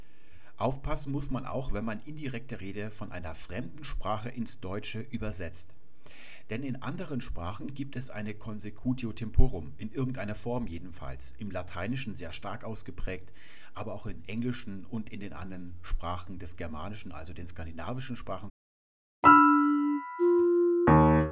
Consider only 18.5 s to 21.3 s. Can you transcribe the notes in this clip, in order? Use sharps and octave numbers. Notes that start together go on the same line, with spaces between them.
D4 B5 E6 F6
F4
D#2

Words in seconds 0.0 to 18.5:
Aufpassen muss man auch, wenn man indirekte Rede von einer fremden Sprache ins Deutsche übersetzt. Denn in anderen Sprachen gibt es eine Consecutio temporum, in irgendeiner Form jedenfalls, im Lateinischen sehr stark ausgeprägt, aber auch in Englischen und in den anderen Sprachen des Germanischen, also den skandinavischen Sprachen